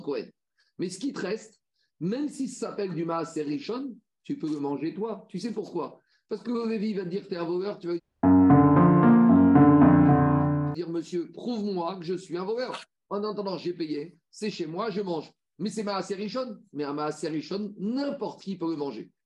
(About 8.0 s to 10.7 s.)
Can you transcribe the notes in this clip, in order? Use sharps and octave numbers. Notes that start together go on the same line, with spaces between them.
F#2
D3
F3
A#3
F#2
D3
F2
D3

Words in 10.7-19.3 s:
dire, monsieur, prouve-moi que je suis un voleur. En attendant, j'ai payé, c'est chez moi, je mange. Mais c'est maaser Rishon. Mais un Rishon, n'importe qui peut le manger.